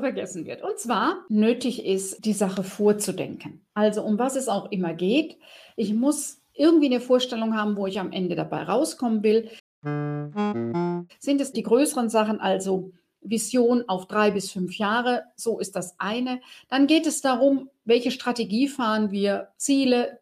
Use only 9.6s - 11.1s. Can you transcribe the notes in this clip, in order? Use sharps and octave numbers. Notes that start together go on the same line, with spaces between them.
D3
G#3
A#2
F3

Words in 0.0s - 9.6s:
vergessen wird. Und zwar nötig ist, die Sache vorzudenken. Also um was es auch immer geht. Ich muss irgendwie eine Vorstellung haben, wo ich am Ende dabei rauskommen will.